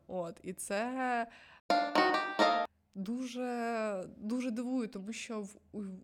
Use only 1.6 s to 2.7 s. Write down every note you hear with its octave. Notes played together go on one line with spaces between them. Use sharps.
D4 F5
D#3 F#4
G4
A#3 A4 D#5 F5